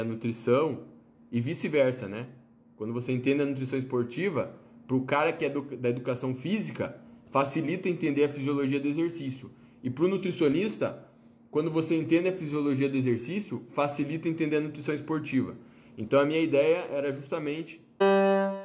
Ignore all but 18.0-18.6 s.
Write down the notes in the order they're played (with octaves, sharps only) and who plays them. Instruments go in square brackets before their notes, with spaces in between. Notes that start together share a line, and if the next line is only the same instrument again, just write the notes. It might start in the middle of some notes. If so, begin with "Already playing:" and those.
Already playing: [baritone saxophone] G3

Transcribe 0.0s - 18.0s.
a nutrição e vice-versa, né? Quando você entende a nutrição esportiva, para o cara que é do, da educação física, facilita entender a fisiologia do exercício. E para o nutricionista, quando você entende a fisiologia do exercício, facilita entender a nutrição esportiva. Então a minha ideia era justamente,